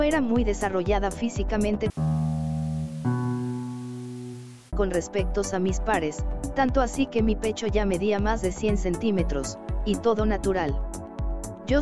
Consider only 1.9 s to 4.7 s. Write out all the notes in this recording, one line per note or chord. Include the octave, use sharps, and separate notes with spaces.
D#2
B2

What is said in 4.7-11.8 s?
con respecto a mis pares, tanto así que mi pecho ya medía más de 100 centímetros, y todo natural. Yo